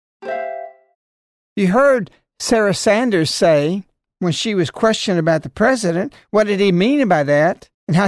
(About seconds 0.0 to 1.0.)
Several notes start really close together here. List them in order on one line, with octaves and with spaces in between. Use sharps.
G4 C5 E5 F5